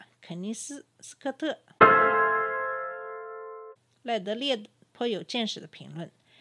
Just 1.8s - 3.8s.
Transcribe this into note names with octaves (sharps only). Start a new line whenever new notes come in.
A4 C5 E5 F5 G#5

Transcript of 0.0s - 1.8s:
肯尼斯·斯科特·